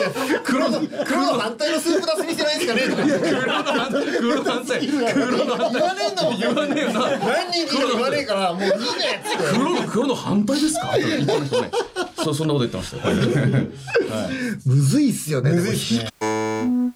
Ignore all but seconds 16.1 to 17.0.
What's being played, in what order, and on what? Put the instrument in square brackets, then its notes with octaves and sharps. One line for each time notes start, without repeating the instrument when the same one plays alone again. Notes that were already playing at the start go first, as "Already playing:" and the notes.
[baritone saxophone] A2
[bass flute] B3